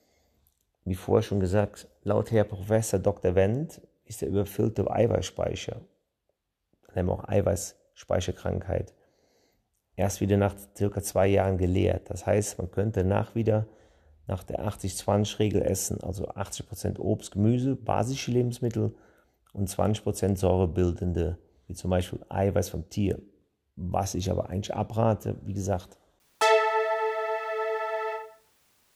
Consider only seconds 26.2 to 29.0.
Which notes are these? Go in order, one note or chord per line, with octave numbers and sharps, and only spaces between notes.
A4 E5 A5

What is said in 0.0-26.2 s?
Wie vorher schon gesagt, laut Herr Professor Dr. Wendt ist der überfüllte Eiweißspeicher, nennen wir auch Eiweißspeicherkrankheit, erst wieder nach circa zwei Jahren geleert. Das heißt, man könnte nach wieder nach der 80-20-Regel essen, also 80% Obst, Gemüse, basische Lebensmittel und 20% säurebildende, wie zum Beispiel Eiweiß vom Tier. Was ich aber eigentlich abrate, wie gesagt,